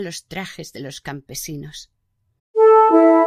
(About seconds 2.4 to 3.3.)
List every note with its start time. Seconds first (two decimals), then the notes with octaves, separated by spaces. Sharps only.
2.56 A4
2.90 E4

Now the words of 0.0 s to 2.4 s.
los trajes de los campesinos.